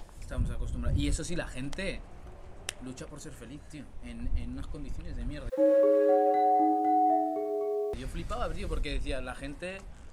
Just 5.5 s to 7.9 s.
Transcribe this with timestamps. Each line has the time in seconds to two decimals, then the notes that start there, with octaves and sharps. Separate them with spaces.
5.52 C5
5.57 D#4 C#5
5.83 G#4
6.09 F#5
6.34 F#5
6.60 D#4
6.85 F#5
7.10 E5
7.36 G#4
7.61 G#4